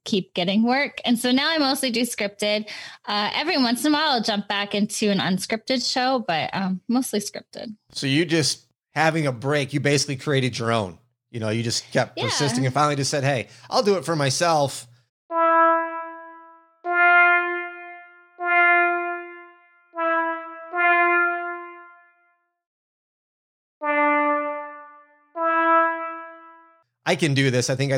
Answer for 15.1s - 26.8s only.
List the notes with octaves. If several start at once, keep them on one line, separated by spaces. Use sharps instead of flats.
E4
F4
F4
E4
F4
D4
E4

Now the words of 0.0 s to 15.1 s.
keep getting work. And so now I mostly do scripted. Uh, every once in a while, I'll jump back into an unscripted show, but um, mostly scripted. So you just having a break, you basically created your own. You know, you just kept yeah. persisting and finally just said, hey, I'll do it for myself.